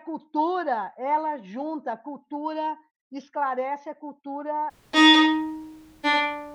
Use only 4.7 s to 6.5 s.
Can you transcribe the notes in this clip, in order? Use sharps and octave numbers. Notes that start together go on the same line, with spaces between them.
D#4
D4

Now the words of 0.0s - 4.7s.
cultura ela junta, a cultura esclarece, a cultura